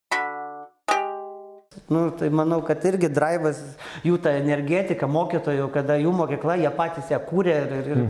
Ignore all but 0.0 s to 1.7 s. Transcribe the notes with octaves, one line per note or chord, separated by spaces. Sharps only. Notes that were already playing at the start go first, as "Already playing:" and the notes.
D3 F#4 B5
G#3 G4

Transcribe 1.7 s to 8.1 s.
nu, tai manau, kad irgi drivas jų ta energetika, mokytojų, kada jų mokykla, jie patys ją kūrė ir, ir mhm.